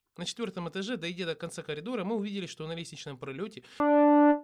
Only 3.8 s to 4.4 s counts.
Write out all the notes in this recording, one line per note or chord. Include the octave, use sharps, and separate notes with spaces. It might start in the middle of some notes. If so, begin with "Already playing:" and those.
Already playing: D4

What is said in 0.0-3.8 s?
На четвертом этаже, дойдя до конца коридора, мы увидели, что на лестничном пролете